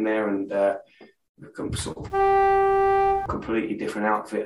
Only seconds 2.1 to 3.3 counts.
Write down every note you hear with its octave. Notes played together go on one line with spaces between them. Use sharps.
G4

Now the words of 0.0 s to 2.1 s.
there and. Uh, sort of